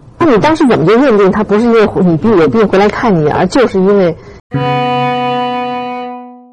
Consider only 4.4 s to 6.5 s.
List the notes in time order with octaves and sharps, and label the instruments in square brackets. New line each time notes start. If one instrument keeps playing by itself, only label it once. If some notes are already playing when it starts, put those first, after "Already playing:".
[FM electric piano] C#3 [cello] B3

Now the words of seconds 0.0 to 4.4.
那你当时怎么就认定他不是因为你病有病回来看你，而就是因为